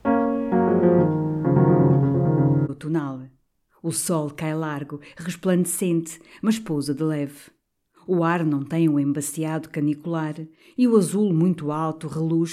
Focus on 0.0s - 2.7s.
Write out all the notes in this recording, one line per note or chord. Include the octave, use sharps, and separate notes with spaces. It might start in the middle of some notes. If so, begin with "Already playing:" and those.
A#3 C#4
F#3 A#3
F3 G#3
F3 G#3
D#3
C#3 F3
D#3 F#3
F3 G#3
C#3
C#3
C#3
C#3 F3
D#3
C#3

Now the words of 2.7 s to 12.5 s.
outonal. O sol cai largo, resplandecente, mas pousa de leve. O ar não tem um embaciado canicular e o azul muito alto reluz